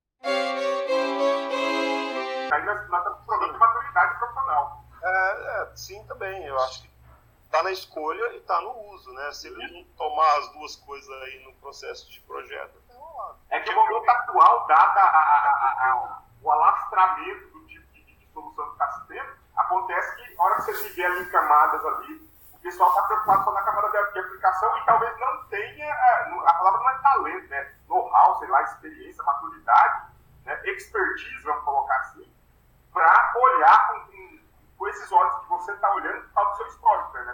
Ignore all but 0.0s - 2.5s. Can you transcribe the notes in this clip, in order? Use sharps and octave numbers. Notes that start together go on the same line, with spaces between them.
C4 G4 C#5 F5
C#5
C#4 E4 G4 C5
C#5
C#4 E4 G#4 C5
C4 G4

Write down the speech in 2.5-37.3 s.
Aí nós, nós estamos com problema de maturidade profissional. É, é, sim, também. Eu acho que está na escolha e está no uso, né? Se ele não tomar as duas coisas aí no processo de projeto, é que o momento atual, dado a, a, a, o alastramento do tipo de, de, solução que está se tendo, acontece que, na hora que você tiver ali em camadas ali, o pessoal está preocupado só na camada de, de, aplicação e talvez não tenha, a, palavra não é talento, né? Know-how, sei lá, experiência, maturidade, né? expertise, vamos colocar assim, para olhar com, com, com, esses olhos que você está olhando para o seu histórico, né?